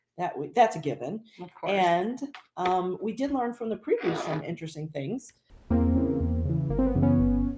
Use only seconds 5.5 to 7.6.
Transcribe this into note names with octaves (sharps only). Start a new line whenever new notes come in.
E2 A#3 C4
C#3 E3
E2
C#3 E3
G1 A#3
C4
B3
F#2 C#3 E3
B3 C#4
G1